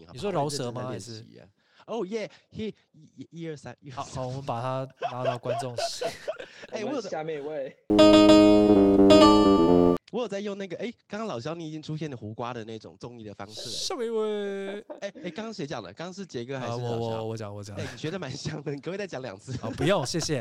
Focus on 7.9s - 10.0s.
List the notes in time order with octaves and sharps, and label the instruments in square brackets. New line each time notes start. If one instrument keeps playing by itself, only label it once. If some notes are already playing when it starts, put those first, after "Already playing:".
Already playing: [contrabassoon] G#2
[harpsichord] D#4
D#4
D#4
[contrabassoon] G#2
G2
G2
[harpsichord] D#4
[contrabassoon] G#2 [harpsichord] D4
[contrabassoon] G2
E2
F2